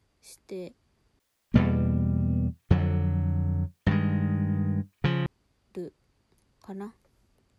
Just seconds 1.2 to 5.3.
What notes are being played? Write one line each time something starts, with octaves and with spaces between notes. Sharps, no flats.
E2 B2 G3 A#3
F2 D3 F#3
G2 D#3 G#3
C#3 F3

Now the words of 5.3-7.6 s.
るかな。